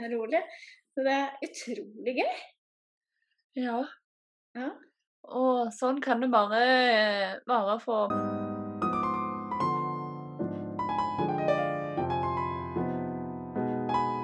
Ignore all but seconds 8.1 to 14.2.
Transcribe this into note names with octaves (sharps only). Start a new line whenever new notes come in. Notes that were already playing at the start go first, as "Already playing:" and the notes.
Already playing: G#2 G3 B3 D#4 D#6
G#2 F3 B3 D#6
D6
C6
D6
B5
D3 F3 B3 C6
G#2 F3 B3 D4
B5
G#5
B5
D3 F3 G#3 D4 G#5
G5
D#5
D5
F5
F2 C3 F3 G5
G#5
C6
B5
C3 F3 B3 D#4
B2 G#3 B3 D#4
G#5
B5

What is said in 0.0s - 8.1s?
rolig. Så det er utrolig gøy. Ja. Ja. Og sånn kan du bare, bare få